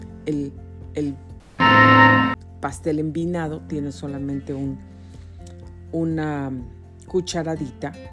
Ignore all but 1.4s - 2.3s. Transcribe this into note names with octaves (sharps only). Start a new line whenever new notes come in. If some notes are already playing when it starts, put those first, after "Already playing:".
E2 A2 C4 A4 A#5